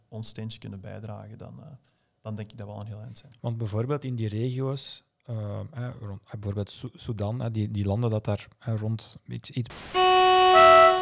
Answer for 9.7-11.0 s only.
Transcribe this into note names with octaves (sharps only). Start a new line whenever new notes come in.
F#4
E5